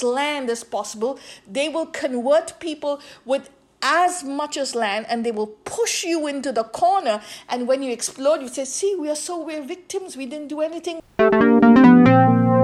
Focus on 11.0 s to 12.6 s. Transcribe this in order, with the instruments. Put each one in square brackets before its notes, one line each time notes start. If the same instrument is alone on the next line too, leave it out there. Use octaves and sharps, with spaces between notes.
[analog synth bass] A3 [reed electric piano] G4
[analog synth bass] A3
[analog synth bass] A#3 [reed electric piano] D4
[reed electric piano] A3 [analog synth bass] A#3
[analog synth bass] C4
[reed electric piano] F3 [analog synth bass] B3
[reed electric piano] A#2 [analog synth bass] C4
[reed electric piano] A#3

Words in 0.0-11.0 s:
land as possible. They will convert people with as much as land and they will push you into the corner. And when you explode you say see we are so we're victims. We didn't do anything.